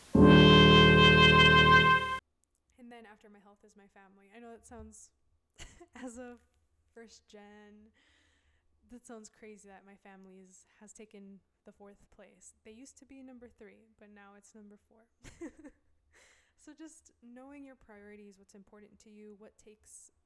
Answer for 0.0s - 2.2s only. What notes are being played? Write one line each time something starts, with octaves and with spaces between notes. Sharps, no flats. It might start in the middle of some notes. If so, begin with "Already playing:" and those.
D#1 D4 C5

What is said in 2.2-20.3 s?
And then after my health is my family. I know that sounds, as a first gen, that sounds crazy that my family is, has taken the fourth place. They used to be number three, but now it's number four. so just knowing your priorities, what's important to you, what takes